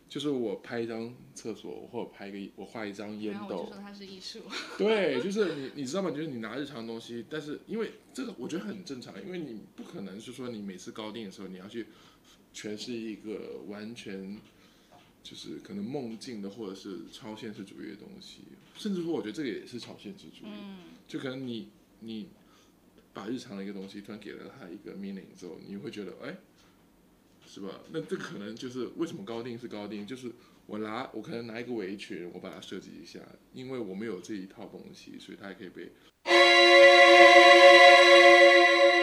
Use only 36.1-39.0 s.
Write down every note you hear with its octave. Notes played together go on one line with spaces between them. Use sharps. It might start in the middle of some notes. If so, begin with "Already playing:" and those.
F4 C#5 B6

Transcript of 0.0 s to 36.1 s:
就是我拍一张厕所，或者拍一个，我画一张烟斗。说它是艺术。对，就是你，你知道吗？就是你拿日常东西，但是因为这个，我觉得很正常，因为你不可能是说你每次高定的时候，你要去诠释一个完全就是可能梦境的，或者是超现实主义的东西，甚至说，我觉得这个也是超现实主义。嗯。就可能你你。把日常的一个东西突然给了他一个 meaning 之后，你会觉得哎，是吧？那这可能就是为什么高定是高定，就是我拿我可能拿一个围裙，我把它设计一下，因为我没有这一套东西，所以它也可以被